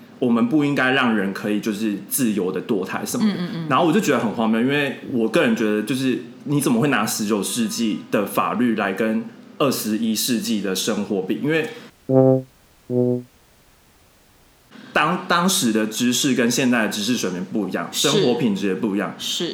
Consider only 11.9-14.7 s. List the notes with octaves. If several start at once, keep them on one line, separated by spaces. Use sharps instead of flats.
C3
B2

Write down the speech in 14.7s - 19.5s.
当当时的知识跟现在的知识水平不一样，生活品质也不一样，是。